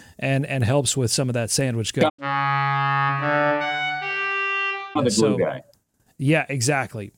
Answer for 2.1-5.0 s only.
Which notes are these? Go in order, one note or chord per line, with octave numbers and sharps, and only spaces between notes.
C#3
D3
F#5
G4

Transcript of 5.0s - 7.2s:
Kind of the glue so, guy. Yeah, exactly.